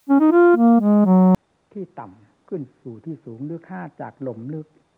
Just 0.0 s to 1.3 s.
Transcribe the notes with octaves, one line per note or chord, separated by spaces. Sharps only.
C#4
D#4
F4
A#3
G#3
F#3